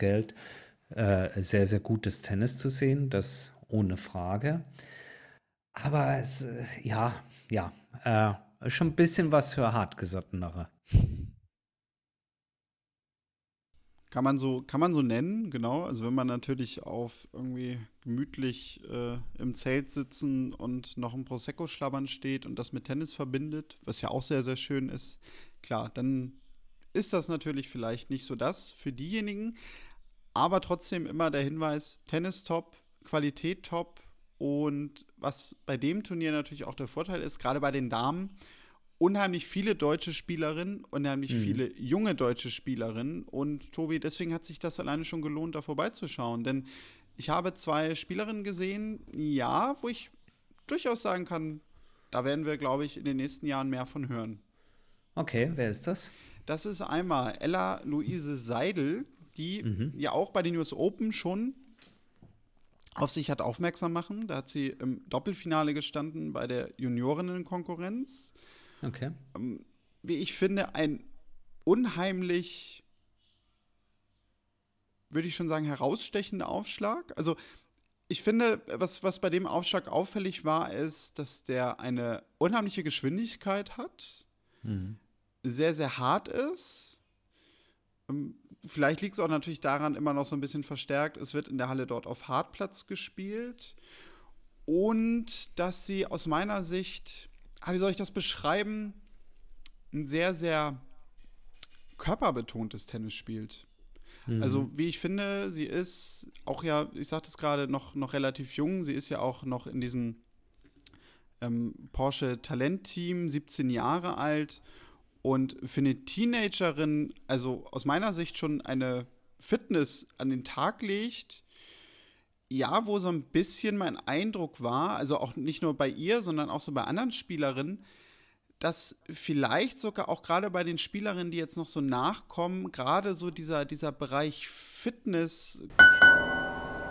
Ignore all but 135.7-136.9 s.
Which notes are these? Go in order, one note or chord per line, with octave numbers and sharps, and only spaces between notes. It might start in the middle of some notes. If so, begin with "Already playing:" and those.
F#6
F#6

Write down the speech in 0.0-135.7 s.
Geld äh, sehr, sehr gutes Tennis zu sehen. Das ohne Frage. Aber es, äh, ja, ja, äh, schon ein bisschen was für hartgesottenere. Kann man so, kann man so nennen, genau. Also wenn man natürlich auf irgendwie gemütlich äh, im Zelt sitzen und noch ein Prosecco schlabbern steht und das mit Tennis verbindet, was ja auch sehr, sehr schön ist, klar, dann ist das natürlich vielleicht nicht so das für diejenigen. Aber trotzdem immer der Hinweis, Tennis top, Qualität top. Und was bei dem Turnier natürlich auch der Vorteil ist, gerade bei den Damen, unheimlich viele deutsche Spielerinnen, unheimlich mhm. viele junge deutsche Spielerinnen. Und Tobi, deswegen hat sich das alleine schon gelohnt, da vorbeizuschauen. Denn ich habe zwei Spielerinnen gesehen, ja, wo ich durchaus sagen kann, da werden wir, glaube ich, in den nächsten Jahren mehr von hören. Okay, wer ist das? Das ist einmal Ella Luise Seidel, die mhm. ja auch bei den US Open schon auf sich hat aufmerksam machen. Da hat sie im Doppelfinale gestanden bei der Juniorinnenkonkurrenz. konkurrenz Okay. Ähm, wie ich finde, ein unheimlich, würde ich schon sagen, herausstechender Aufschlag. Also ich finde, was, was bei dem Aufschlag auffällig war, ist, dass der eine unheimliche Geschwindigkeit hat, mhm. sehr, sehr hart ist. Ähm, vielleicht liegt es auch natürlich daran, immer noch so ein bisschen verstärkt, es wird in der Halle dort auf Hartplatz gespielt. Und dass sie aus meiner Sicht, ah, wie soll ich das beschreiben, ein sehr, sehr körperbetontes Tennis spielt. Mhm. Also, wie ich finde, sie ist auch ja, ich sagte es gerade, noch, noch relativ jung. Sie ist ja auch noch in diesem ähm, Porsche Talentteam, 17 Jahre alt. Und für eine Teenagerin, also aus meiner Sicht schon eine Fitness an den Tag legt, ja, wo so ein bisschen mein Eindruck war, also auch nicht nur bei ihr, sondern auch so bei anderen Spielerinnen, dass vielleicht sogar auch gerade bei den Spielerinnen, die jetzt noch so nachkommen, gerade so dieser, dieser Bereich Fitness,